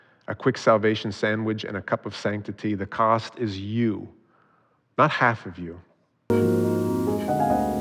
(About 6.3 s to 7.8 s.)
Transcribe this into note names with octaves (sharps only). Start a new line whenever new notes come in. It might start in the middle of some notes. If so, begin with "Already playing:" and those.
Already playing: G#2 A#3 F#4 A#4
F3
D#4
F2
G#3 G#4
G#4
D3 D#5 F#5
F5 G#5
D2 D#5 F#5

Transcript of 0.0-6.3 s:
a quick salvation sandwich, and a cup of sanctity. The cost is you, not half of you,